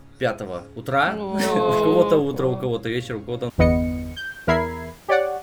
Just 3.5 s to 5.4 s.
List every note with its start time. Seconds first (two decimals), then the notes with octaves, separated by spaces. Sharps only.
3.58 G1 E2 B3 D#5 C#7
4.16 G6
4.47 E2 A#4 E5 B5 G#6 C7
5.08 G4 C#5 D5 F#5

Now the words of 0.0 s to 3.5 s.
пятого утра, у кого-то утро, у кого-то вечер, у кого-то